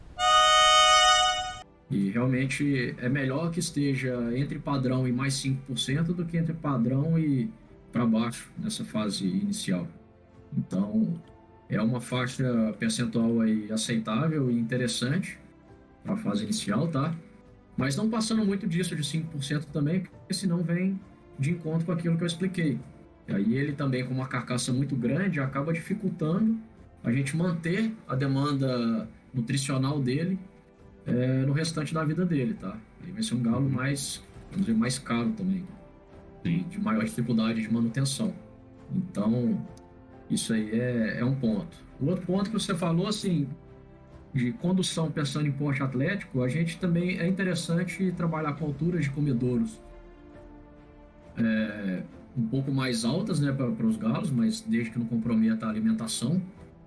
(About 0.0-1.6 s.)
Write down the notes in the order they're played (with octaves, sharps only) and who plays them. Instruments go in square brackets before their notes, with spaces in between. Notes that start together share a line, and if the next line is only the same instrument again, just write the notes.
[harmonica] D#5 F#5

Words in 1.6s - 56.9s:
E realmente é melhor que esteja entre padrão e mais 5% do que entre padrão e para baixo nessa fase inicial. Então, é uma faixa percentual aí aceitável e interessante para a fase inicial, tá? Mas não passando muito disso de 5% também, porque senão vem de encontro com aquilo que eu expliquei. E aí ele também com uma carcaça muito grande acaba dificultando a gente manter a demanda nutricional dele é, no restante da vida dele, tá? Aí vai ser um galo mais, vamos dizer, mais caro também. Sim. De maior dificuldade de manutenção. Então, isso aí é, é um ponto. O outro ponto que você falou, assim, de condução pensando em porte atlético, a gente também é interessante trabalhar com alturas de comedouros é, um pouco mais altas né, para os galos, mas desde que não comprometa a alimentação,